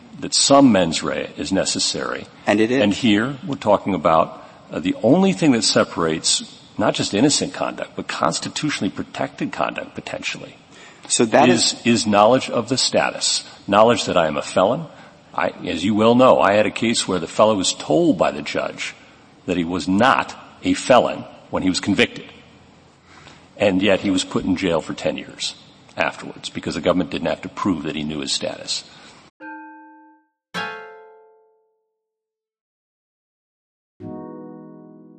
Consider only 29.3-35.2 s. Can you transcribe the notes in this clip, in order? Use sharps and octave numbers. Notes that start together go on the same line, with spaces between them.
D#4 C5 A5 G6 D#7
A4 C5 C#5 E5 F5 G#5
E3 G#3 B3 D#4 F#4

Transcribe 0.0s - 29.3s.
that some mens rea is necessary. And it is. And here we're talking about uh, the only thing that separates not just innocent conduct, but constitutionally protected conduct potentially so that is, is, is knowledge of the status. Knowledge that I am a felon. I, as you well know, I had a case where the fellow was told by the judge that he was not a felon when he was convicted. And yet he was put in jail for 10 years afterwards because the government didn't have to prove that he knew his status.